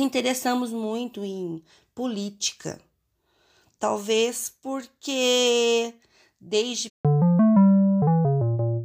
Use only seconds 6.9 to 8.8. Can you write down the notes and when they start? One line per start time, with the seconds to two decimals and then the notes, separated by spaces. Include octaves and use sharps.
7.05 D3
7.22 F3
7.39 A3
7.56 G3
8.02 D3
8.07 E3
8.25 C#3
8.41 A#2
8.59 A#2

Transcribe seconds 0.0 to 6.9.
interessamos muito em política. Talvez porque desde